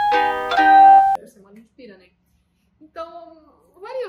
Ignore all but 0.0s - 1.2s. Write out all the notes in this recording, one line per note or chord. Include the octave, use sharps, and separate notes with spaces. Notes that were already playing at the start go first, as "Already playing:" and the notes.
Already playing: G#5
B3 D#4 G4
F5
B3 D#4 G4 G5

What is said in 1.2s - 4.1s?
É. por semana, a gente pira, né? Então, varia